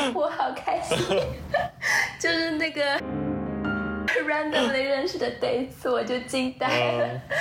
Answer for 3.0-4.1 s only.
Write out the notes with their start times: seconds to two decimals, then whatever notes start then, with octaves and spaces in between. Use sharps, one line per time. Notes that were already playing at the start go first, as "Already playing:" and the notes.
Already playing: D#2 G#3 C4
3.09 D3
3.27 D#2
3.46 G#3
3.65 D#2 F6
3.83 G#3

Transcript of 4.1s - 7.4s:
randomly 认识的 dates，我就惊呆了，